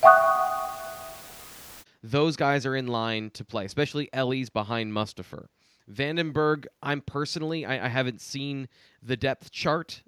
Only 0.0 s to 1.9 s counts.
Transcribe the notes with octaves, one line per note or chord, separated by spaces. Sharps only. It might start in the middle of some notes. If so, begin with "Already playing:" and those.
E5 F#5 G5 C#6 D#6 F#6